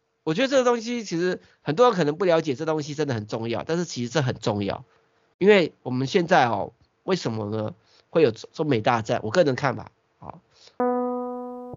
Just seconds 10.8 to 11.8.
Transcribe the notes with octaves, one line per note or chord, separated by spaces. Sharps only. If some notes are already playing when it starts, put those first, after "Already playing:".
Already playing: B3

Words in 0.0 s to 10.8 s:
我觉得这个东西其实很多人可能不了解，这东西真的很重要，但是其实这很重要，因为我们现在哦，为什么呢？会有中美大战，我个人看法，好，